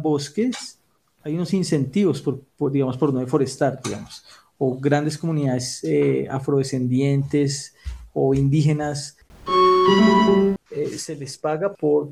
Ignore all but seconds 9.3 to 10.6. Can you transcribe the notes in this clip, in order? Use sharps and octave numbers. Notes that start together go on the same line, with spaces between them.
F#3 C#6
G3 B5
A3
G3
A3
G3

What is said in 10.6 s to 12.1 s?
eh, se les paga por,